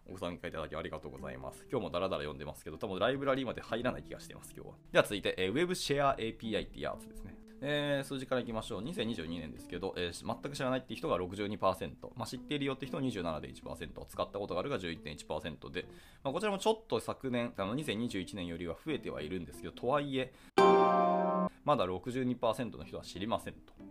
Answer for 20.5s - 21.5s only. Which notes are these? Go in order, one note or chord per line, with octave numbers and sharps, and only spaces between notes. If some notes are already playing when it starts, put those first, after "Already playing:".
F#3 C4 D#4 F4 G4